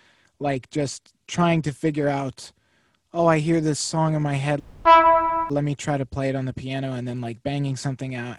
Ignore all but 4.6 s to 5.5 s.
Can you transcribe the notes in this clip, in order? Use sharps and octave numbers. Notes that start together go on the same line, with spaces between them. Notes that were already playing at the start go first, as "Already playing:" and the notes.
E4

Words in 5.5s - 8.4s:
Let me try to play it on the piano, and then like banging something out,